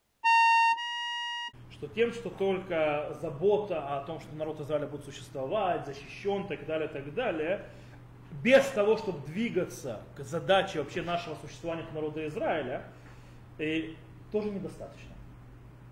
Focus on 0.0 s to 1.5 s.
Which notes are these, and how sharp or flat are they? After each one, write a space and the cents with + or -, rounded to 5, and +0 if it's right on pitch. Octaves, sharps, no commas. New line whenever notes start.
A#5 -25
A#5 +35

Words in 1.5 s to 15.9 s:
что тем, что только забота о том, что народ Израиля будет существовать, защищен, так далее, так далее, без того, чтобы двигаться к задаче вообще нашего существования народа Израиля, и тоже недостаточно.